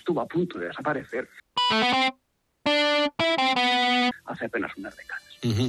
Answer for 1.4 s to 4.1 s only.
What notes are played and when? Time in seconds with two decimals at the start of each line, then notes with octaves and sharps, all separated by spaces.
1.57 B4
1.70 A3
1.82 B3
1.93 C4
2.66 D4
3.20 E4
3.38 C4
3.56 B3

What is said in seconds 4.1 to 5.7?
hace apenas unas décadas.